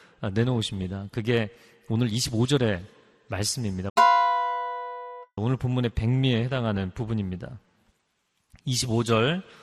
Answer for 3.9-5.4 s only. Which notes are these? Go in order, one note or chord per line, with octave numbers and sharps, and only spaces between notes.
B4 F5 C6